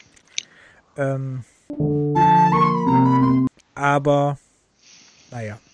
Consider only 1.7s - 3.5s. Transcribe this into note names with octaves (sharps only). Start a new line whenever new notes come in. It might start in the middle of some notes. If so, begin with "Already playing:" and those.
Already playing: D4
D3
F3 A5
A#3 C#6
C6
B5
C3 A#5
B5
C3 C6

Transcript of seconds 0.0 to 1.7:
Ähm,